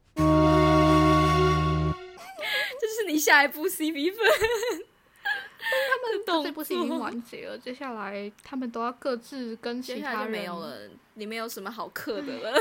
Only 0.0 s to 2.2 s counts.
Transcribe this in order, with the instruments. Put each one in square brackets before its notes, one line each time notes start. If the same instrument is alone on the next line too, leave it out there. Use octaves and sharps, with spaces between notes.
[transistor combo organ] D#2 [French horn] D#4 [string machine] F#4 F5 [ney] C#6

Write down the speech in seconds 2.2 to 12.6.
这是你下一步 CP 粉。他们动这部戏已经完结了，接下来他们都要各自跟其他人没有了，你没有什么好嗑的了。